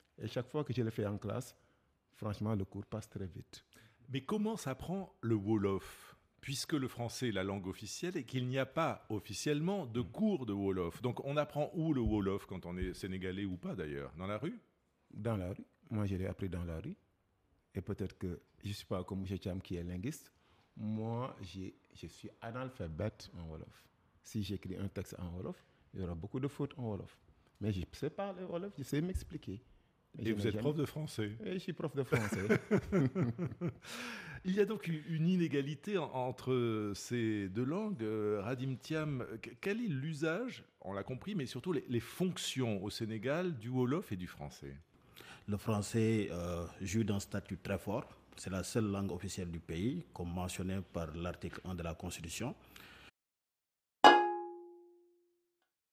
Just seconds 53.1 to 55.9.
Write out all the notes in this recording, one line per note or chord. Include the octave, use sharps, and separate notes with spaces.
F4 G#4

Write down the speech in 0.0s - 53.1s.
Et chaque fois que je le fais en classe, franchement, le cours passe très vite. Mais comment s'apprend le Wolof puisque le français est la langue officielle et qu'il n'y a pas officiellement de cours de Wolof? Donc on apprend où le Wolof quand on est sénégalais ou pas d'ailleurs? Dans la rue? Dans la rue. Moi, je l'ai appris dans la rue. Et peut-être que je ne suis pas comme M. Cham qui est linguiste. Moi, je suis analphabète en Wolof. Si j'écris un texte en Wolof, il y aura beaucoup de fautes en Wolof. Mais je sais parler Wolof, je sais m'expliquer. Et vous êtes prof de français Oui, je suis prof de français. Il y a donc une inégalité entre ces deux langues. Euh, Radim Thiam, quel est l'usage, on l'a compris, mais surtout les, fonctions au Sénégal du Wolof et du français? Le français euh, joue d'un statut très fort. C'est la seule langue officielle du pays, comme mentionné par l'article 1 de la Constitution.